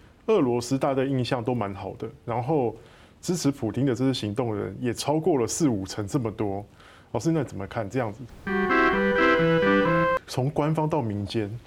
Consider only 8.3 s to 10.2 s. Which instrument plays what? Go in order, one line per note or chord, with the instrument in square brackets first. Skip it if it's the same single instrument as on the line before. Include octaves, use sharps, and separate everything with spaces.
[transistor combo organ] G3 [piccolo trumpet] F#4
[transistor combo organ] C4 E4 G4
[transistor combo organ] G3 [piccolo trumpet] B4
[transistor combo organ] C4 E4 G4
E3
G3 D4
[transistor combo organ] E3 [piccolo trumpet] C5